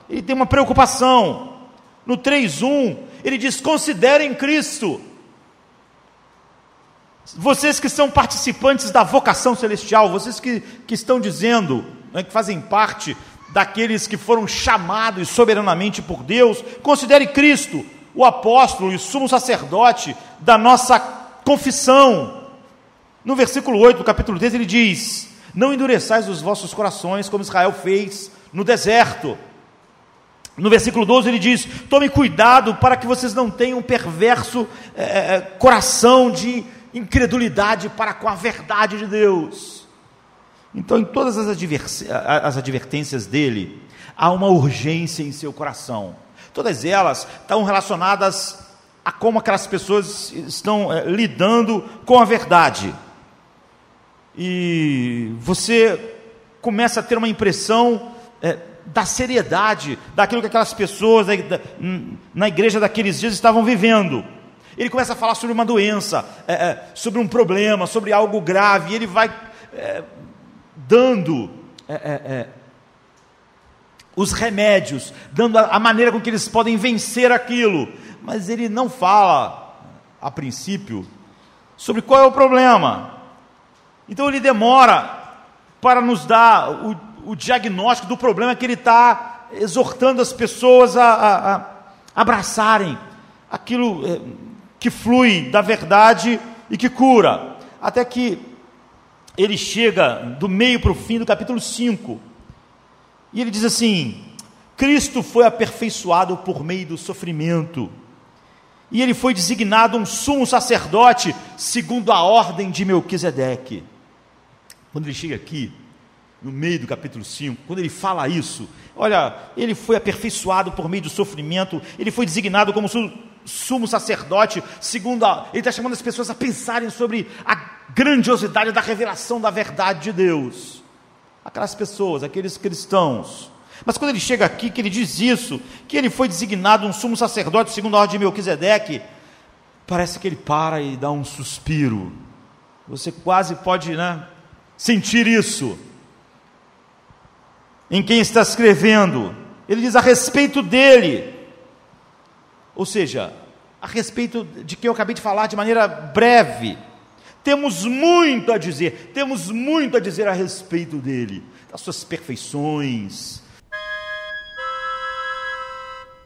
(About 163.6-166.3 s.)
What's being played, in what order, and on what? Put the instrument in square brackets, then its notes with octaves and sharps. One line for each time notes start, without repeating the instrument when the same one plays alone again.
[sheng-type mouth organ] D#5 C6 [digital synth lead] G#6
[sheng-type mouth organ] C5 B5 [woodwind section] E6